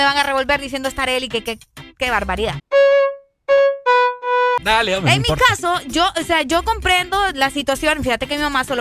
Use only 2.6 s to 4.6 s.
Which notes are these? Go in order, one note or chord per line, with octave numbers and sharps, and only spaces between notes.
C#5
C#5
B4
B4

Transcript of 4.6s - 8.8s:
Dale, hombre. En mi importa. caso, yo, o sea, yo comprendo la situación, fíjate que mi mamá solo